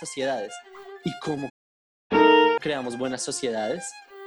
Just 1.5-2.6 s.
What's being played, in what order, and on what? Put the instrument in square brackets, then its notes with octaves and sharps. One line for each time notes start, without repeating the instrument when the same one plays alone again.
[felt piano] A3 D#4 [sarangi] A#4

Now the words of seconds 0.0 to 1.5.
sociedades. ¿Y cómo